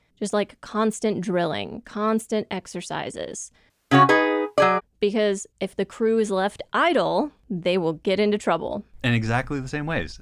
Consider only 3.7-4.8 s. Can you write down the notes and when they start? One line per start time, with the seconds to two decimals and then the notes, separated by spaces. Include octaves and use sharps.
3.91 C#3 C#4 F#4 C#5
4.09 D#4 G#4 B4
4.58 F#3 G#4 D5